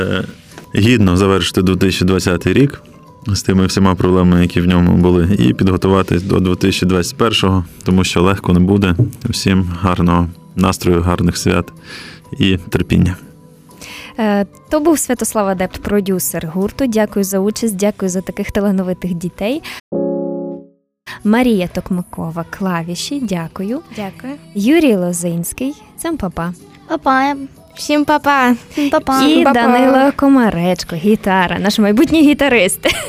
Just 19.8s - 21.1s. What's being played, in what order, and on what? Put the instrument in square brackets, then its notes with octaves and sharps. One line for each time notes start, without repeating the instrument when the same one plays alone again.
[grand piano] F3 G#3 C#4 G#4 C#5